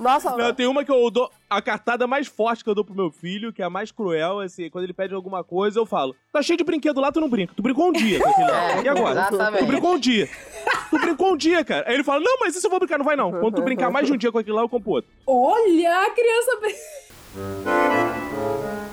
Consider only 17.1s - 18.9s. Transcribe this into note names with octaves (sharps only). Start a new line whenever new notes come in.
G2
C4 D4 F4 A4 B4
A#2 A#3 E5 B5
D2
A2 C#3
G#3